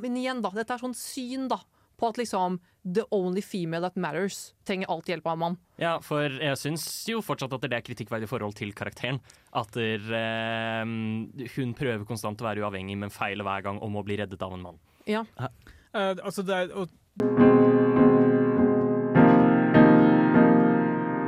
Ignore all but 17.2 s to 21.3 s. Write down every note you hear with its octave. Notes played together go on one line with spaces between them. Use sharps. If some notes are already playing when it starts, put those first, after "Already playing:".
Already playing: B2 G#3 C4
B2 G#3 C4
B2 G#3 C4
B2 G#3 C4
C3 F3 A#3 D#4
C3 F3 A#3 D#4
C3 F3 A#3 D#4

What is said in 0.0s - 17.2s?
Men igjen, da. Dette er sånn syn, da. På at liksom the only female that matters trenger alltid hjelp av en mann. Ja, for jeg syns jo fortsatt at det er kritikkverdig i forhold til karakteren. At der, eh, hun prøver konstant å være uavhengig, men feiler hver gang om å bli reddet av en mann. Ja. Uh, altså det er, og